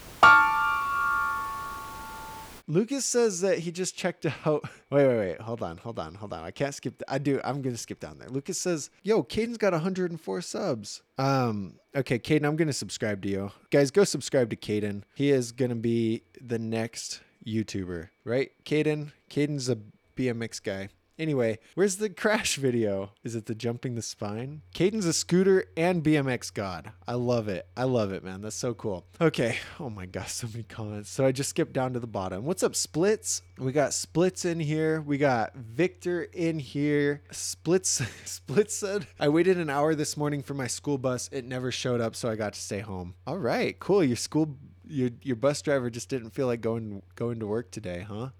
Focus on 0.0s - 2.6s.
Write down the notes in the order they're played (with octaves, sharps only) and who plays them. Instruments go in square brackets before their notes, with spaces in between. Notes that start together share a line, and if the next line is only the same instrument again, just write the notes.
[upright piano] A5 C#6 D6 F6